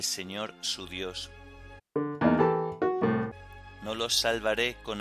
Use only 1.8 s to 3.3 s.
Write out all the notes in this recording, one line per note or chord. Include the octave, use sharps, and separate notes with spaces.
D3
E2 A#3 B3 D#4
E3 G4 A4 A5
F#4
C2 A2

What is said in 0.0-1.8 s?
Señor su Dios.